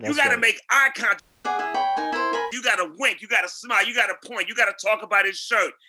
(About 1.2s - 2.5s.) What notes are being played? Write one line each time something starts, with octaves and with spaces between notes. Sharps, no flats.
G#4 D5 F#5
E4 G#4
C#5 G5 B5
D#4 A#4 G#5
E4 A#4 C5
A#4 G#5 B5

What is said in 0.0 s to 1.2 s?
You got to right. make eye contact.